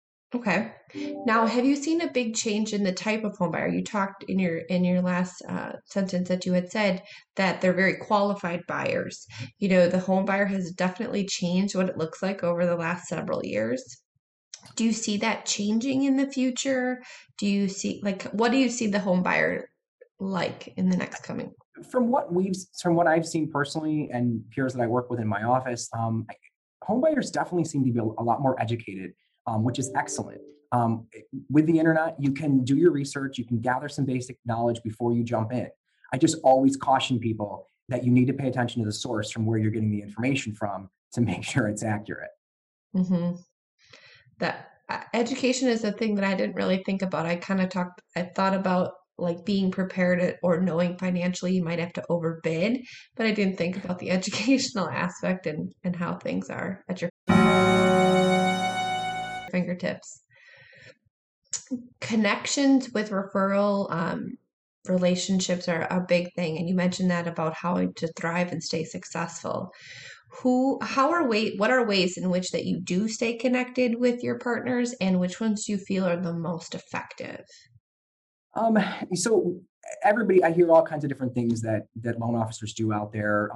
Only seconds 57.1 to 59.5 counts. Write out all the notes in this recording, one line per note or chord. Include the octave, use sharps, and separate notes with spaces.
A1 F#3 F#5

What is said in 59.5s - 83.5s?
fingertips. Connections with referral um, relationships are a big thing, and you mentioned that about how to thrive and stay successful who how are way what are ways in which that you do stay connected with your partners and which ones you feel are the most effective Um, so everybody, I hear all kinds of different things that that loan officers do out there,